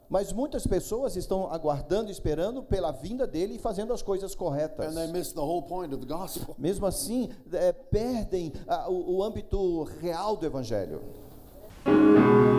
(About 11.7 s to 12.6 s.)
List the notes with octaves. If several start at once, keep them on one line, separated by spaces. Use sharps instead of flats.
G#2 G#3 C#4
C#2 B2 G#3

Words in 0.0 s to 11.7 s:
Mas muitas pessoas estão aguardando, esperando pela vinda dele e fazendo as coisas corretas. And they miss the whole point of the gospel. Mesmo assim, é, perdem ah, o, o âmbito real do evangelho.